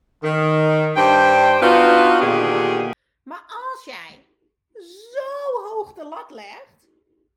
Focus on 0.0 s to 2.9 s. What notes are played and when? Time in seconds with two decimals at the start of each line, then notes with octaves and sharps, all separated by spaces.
0.23 D#3
0.97 G2 D4 C5 G5
1.62 B3 D4 D#4 F4 F#4 B4
2.21 A#2 D3 D#3 G4 G#4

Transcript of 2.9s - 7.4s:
Maar als jij zo hoog de lat legt,